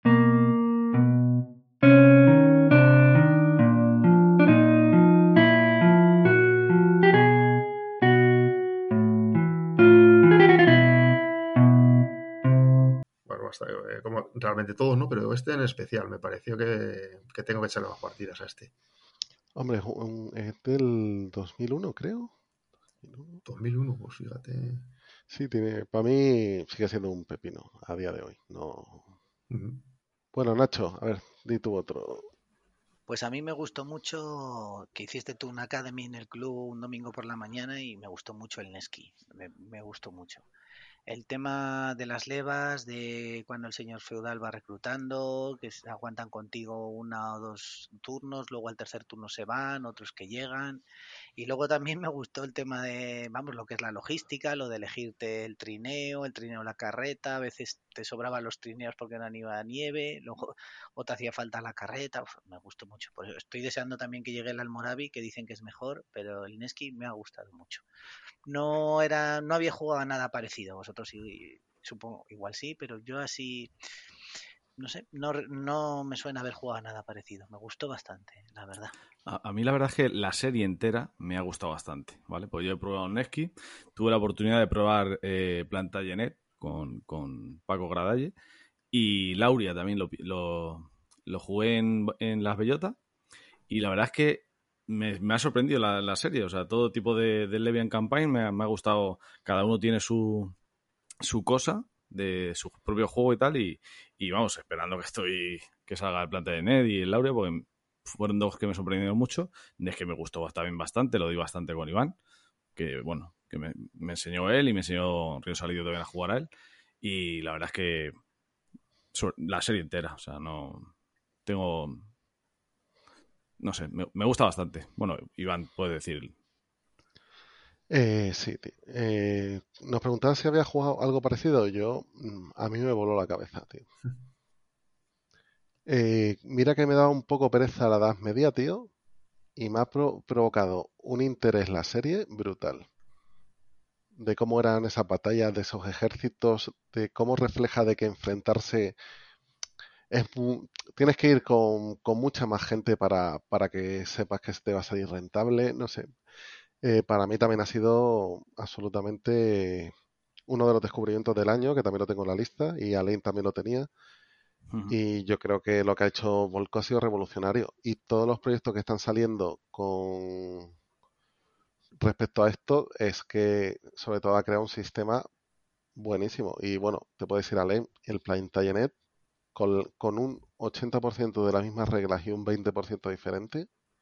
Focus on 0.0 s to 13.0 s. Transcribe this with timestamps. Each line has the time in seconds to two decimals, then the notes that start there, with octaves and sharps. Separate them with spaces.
0.05 B2 A#3
0.94 B2
1.83 C3 C#4
2.27 D#3
2.71 C3 D4
3.15 D#3
3.59 A#2
4.04 F3
4.39 D4
4.48 A#2 D#4
4.93 F3
5.36 A#2 E4
5.81 F3
6.25 A#2 F#4
6.70 F3
7.03 G4
7.13 B2 G#4
8.02 B2 F#4
8.91 A2
9.35 E3
9.79 A2 F4
10.23 E3
10.31 G#4
10.40 G4
10.49 F#4
10.59 F4
10.67 B2 E4
11.56 B2
12.44 C3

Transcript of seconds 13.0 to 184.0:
Bueno, eh, como realmente todos, ¿no? Pero este en especial me pareció que, tengo que echarle más partidas a este. Hombre, es del 2001, creo. 2001, pues fíjate. Sí, tiene, para mí sigue siendo un pepino a día de hoy. No. Bueno, Nacho, a ver, di tu otro. Pues a mí me gustó mucho que hiciste tú una academy en el club un domingo por la mañana y me gustó mucho el Neski. Me, gustó mucho. El tema de las levas, de cuando el señor feudal va reclutando, que se aguantan contigo una o dos turnos, luego al tercer turno se van, otros que llegan. Y luego también me gustó el tema de, vamos, lo que es la logística, lo de elegirte el trineo, el trineo la carreta, a veces te sobraban los trineos porque no iba a nieve, luego o te hacía falta la carreta, me gustó mucho. Pues estoy deseando también que llegue el Almoravi, que dicen que es mejor, pero el Neski me ha gustado mucho. No era, no había jugado nada parecido, vosotros sí, supongo, igual sí, pero yo así no sé, no, no me suena haber jugado nada parecido. Me gustó bastante, la verdad. A, mí la verdad es que la serie entera me ha gustado bastante, ¿vale? Pues yo he probado Neski, tuve la oportunidad de probar eh, Planta Genet con, con, Paco Gradalle y Lauria también lo, lo, jugué en, en, Las Bellotas y la verdad es que me, ha sorprendido la, serie, o sea, todo tipo de, de Levian Campaign me me ha gustado, cada uno tiene su, su cosa de su propio juego y tal. Y, vamos, esperando que estoy que salga el planta de Ned y el Laurea, porque fueron dos que me sorprendieron mucho. Es que me gustó también bastante, lo di bastante con Iván, que bueno, que me, enseñó él y me enseñó Río Salido también a jugar a él. Y la verdad es que la serie entera, o sea, no tengo no sé, me, me, gusta bastante. Bueno, Iván puede decir eh, sí, eh, nos preguntaban si había jugado algo parecido. Yo, mm, a mí me voló la cabeza, tío. Eh, mira que me da un poco pereza la edad media, tío. Y me ha provocado un interés la serie brutal. De cómo eran esas batallas, de esos ejércitos, de cómo refleja de que enfrentarse es tienes que ir con, con mucha más gente para, para que sepas que te va a salir rentable. No sé. Eh, para mí también ha sido absolutamente uno de los descubrimientos del año, que también lo tengo en la lista, y Alain también lo tenía. Y yo creo que lo que ha hecho Volco ha sido revolucionario. Y todos los proyectos que están saliendo con respecto a esto es que sobre todo ha creado un sistema buenísimo. Y bueno, te puedo decir Alain, el Plantagenet con, con un 80% de las mismas reglas y un 20% diferente,